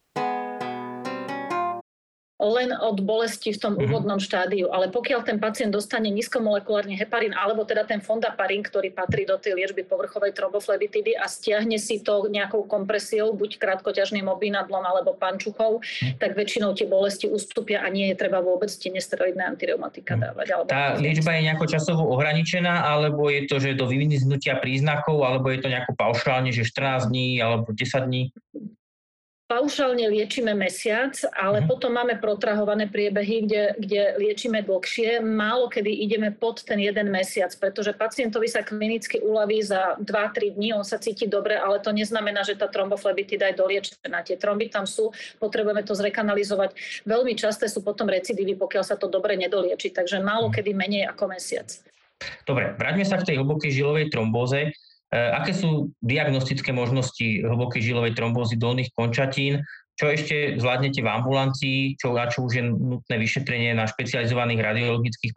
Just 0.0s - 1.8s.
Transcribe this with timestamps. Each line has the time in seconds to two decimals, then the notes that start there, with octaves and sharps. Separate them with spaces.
0.16 G#3 B3
0.61 B2 B3
1.05 G3 C4
1.28 C#4
1.50 A#2 F4